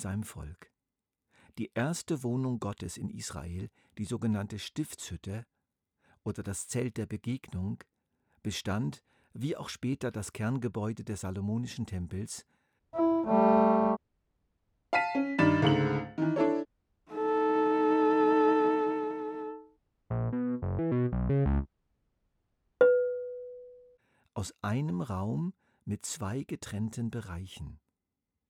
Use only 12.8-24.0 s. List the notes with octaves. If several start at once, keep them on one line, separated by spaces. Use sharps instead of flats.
E4
G3 A3
F5 A5 B6 D#7
C#4
G2 D#3 D5 B5 A6 E7
C#2 G#2 D3 A3 F#7
D#3 E3
D4 E4 A4 C#5
D#4 A4
A#1
B2
F#1
E3
B2
B1
C#3
C#2
B4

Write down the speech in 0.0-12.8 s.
seinem Volk. Die erste Wohnung Gottes in Israel, die sogenannte Stiftshütte oder das Zelt der Begegnung, bestand, wie auch später das Kerngebäude des Salomonischen Tempels,